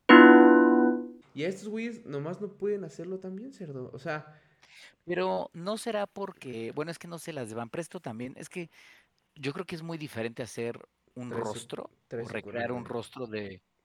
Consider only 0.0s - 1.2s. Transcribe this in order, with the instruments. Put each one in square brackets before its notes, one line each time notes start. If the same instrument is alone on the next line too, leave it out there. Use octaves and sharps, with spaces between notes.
[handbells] B3 D4 E4 F4 B4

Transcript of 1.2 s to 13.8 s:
Y a estos güeyes nomás no pueden hacerlo tan bien, cerdo. O sea, Pero no será porque, bueno, es que no sé, las de Van Presto también. Es que yo creo que es muy diferente hacer un rostro o recrear un rostro de...